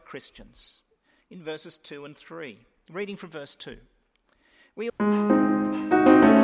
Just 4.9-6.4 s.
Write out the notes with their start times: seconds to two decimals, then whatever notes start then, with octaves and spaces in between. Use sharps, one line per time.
5.00 G#3
5.30 C4 D#4
5.91 D#4 F#4
6.06 C4 D#4
6.22 A3 C#4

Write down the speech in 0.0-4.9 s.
Christians in verses 2 and 3. Reading from verse 2. We